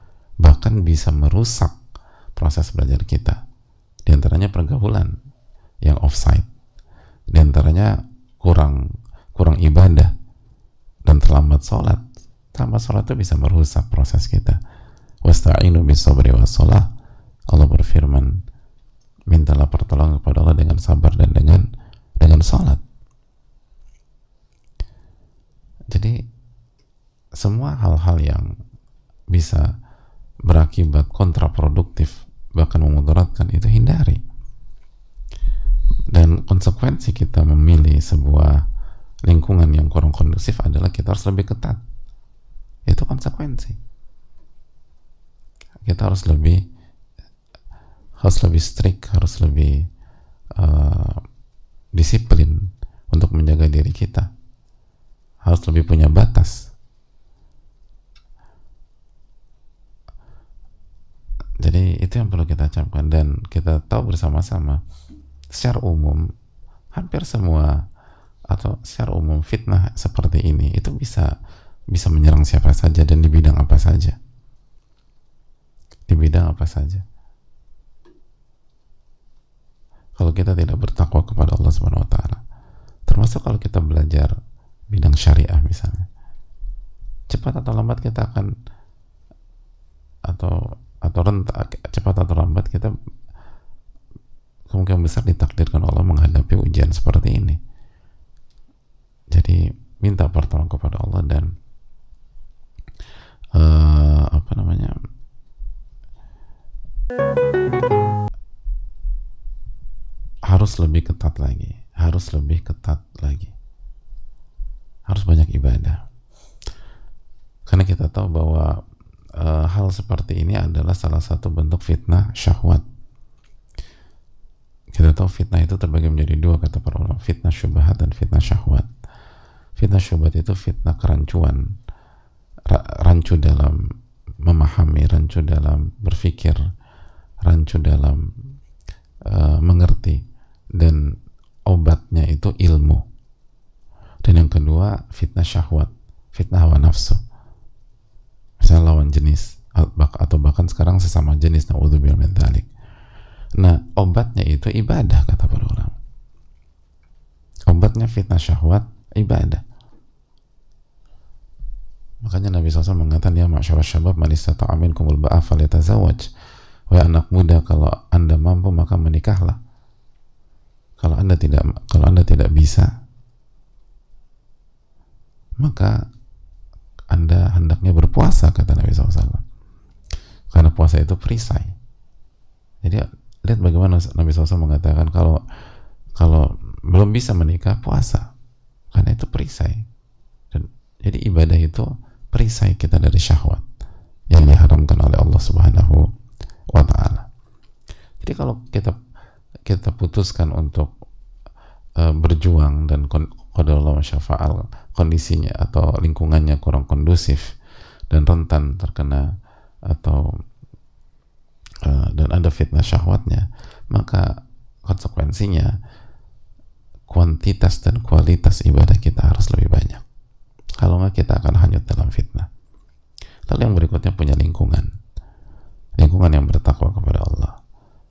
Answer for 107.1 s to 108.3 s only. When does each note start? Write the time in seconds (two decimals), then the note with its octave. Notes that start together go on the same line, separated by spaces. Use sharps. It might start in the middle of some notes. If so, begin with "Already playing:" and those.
Already playing: B3
107.18 C#2 C#5
107.37 B4
107.42 C#2
107.54 F#4
107.67 B2
107.73 F#4
107.83 B4
107.90 G#2 G#4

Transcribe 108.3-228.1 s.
harus lebih ketat lagi harus lebih ketat lagi. Harus banyak ibadah. Karena kita tahu bahwa uh, hal seperti ini adalah salah satu bentuk fitnah syahwat. Kita tahu fitnah itu terbagi menjadi dua kata para ulama, fitnah syubhat dan fitnah syahwat. Fitnah syubhat itu fitnah kerancuan, rancu dalam memahami, rancu dalam berpikir, rancu dalam uh, mengerti dan obatnya itu ilmu. Dan yang kedua fitnah syahwat, fitnah hawa nafsu. Misalnya lawan jenis atau bahkan sekarang sesama jenis dzalik Nah, obatnya itu ibadah kata para ulama. Obatnya fitnah syahwat ibadah. Makanya Nabi SAW mengatakan ya masyarakat syabab man istata'a minkumul ba'a falyatazawwaj. Wahai anak muda kalau Anda mampu maka menikahlah. Kalau Anda tidak kalau Anda tidak bisa maka Anda hendaknya berpuasa kata Nabi SAW. Karena puasa itu perisai. Jadi lihat bagaimana Nabi SAW mengatakan kalau kalau belum bisa menikah puasa karena itu perisai dan jadi ibadah itu perisai kita dari syahwat yang diharamkan oleh Allah Subhanahu wa taala. Jadi kalau kita kita putuskan untuk uh, berjuang dan qadarullah syafa'al kondisinya atau lingkungannya kurang kondusif dan rentan terkena atau Eh, dan ada fitnah syahwatnya maka konsekuensinya kuantitas dan kualitas ibadah kita harus lebih banyak kalau nggak kita akan hanyut dalam fitnah. Lalu yang berikutnya punya lingkungan. Lingkungan yang bertakwa kepada Allah.